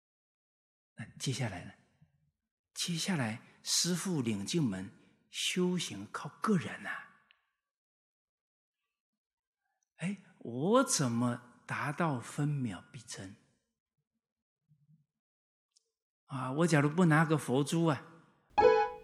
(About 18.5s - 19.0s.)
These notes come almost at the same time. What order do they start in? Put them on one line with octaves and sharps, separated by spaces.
G#5 A4 B4